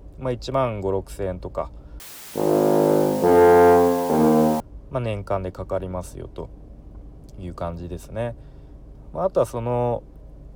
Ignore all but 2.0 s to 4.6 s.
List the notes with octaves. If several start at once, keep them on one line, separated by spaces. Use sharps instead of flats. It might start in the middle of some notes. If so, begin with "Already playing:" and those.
G#1
F2
D#2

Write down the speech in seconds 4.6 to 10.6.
まあ、年間でかかりますよという感じですね。まあ、あとはその